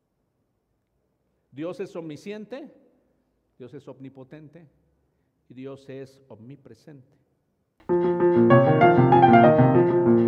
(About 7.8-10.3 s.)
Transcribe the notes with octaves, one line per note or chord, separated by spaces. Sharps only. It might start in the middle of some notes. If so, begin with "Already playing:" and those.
F3
F3
F3
A#2
C3 C#5
D#3
F3 F5
C3
F3 G#5
G5
A#2
F5
D#3 D#5
C3
F3
F3
A#2